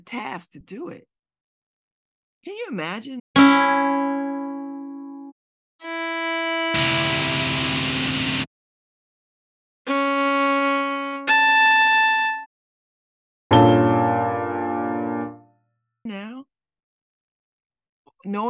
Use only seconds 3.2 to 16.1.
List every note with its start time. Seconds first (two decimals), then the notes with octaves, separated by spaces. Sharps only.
3.36 C#4 E4
5.84 E4
6.75 D2 C3
9.87 C#4
11.27 A5
13.51 G2 A#2 C#4 A4 A5 G7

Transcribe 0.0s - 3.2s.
task to do it. Can you imagine